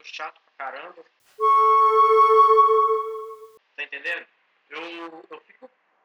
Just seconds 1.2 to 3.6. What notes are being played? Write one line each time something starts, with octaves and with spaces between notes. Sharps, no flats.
A4 C#6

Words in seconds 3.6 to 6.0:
tá entendendo? Eu, eu fico